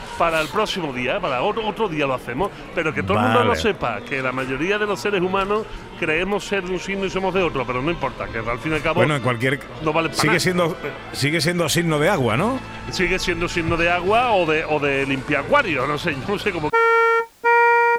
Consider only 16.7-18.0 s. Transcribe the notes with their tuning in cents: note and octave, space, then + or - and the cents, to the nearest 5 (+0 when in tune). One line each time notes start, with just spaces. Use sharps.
A#4 -25
A#4 +20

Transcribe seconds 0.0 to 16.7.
para el próximo día, para otro, otro día lo hacemos, pero que todo el mundo lo sepa, que la mayoría de los seres humanos creemos ser de un signo y somos de otro, pero no importa, que al fin y al cabo Bueno, en cualquier no vale para sigue nada. siendo sigue siendo signo de agua, ¿no? sigue siendo signo de agua o de, o de limpiacuario, no sé, no sé cómo